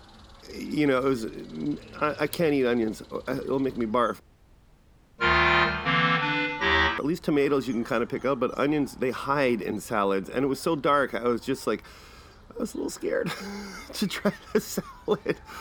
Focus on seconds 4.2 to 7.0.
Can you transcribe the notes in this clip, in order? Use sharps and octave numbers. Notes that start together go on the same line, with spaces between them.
D2 D#3 G3 F4 A#4 F6
D3 E3 A#3 C4
D4 B4
D#2 F#3 E4 G4 A#6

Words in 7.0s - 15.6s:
At least tomatoes you can kind of pick out, but onions they hide in salads. And it was so dark, I was just like, I was a little scared to try the salad.